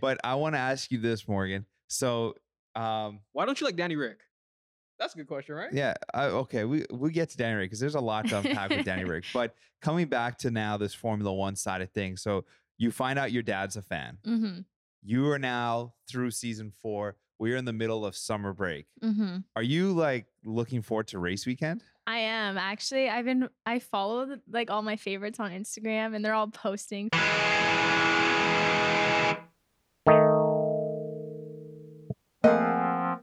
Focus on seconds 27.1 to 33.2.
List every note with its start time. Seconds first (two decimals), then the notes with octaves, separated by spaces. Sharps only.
27.13 E3 G#3
30.07 D#3 A3 D#4
32.44 F3 A3 A#3 C4 G#4 B4 D#5 F#5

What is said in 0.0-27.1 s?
but i want to ask you this morgan so um Why don't you like Danny Ric? That's a good question, right? yeah I, okay we we get to danny ric because there's a lot to unpack with danny ric but coming back to now this formula one side of things so you find out your dad's a fan Mhm. you are now through season four we're in the middle of summer break Mhm. Are you like looking forward to race weekend? I am actually. I've been. I follow like all my favorites on Instagram, and they're all posting.